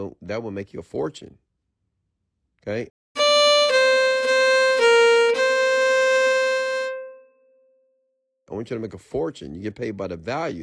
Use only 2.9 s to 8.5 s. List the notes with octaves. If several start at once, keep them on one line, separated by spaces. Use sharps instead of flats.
D5
C5
C5
A#4
C5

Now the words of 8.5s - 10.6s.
I want you to make a fortune. You get paid by the value.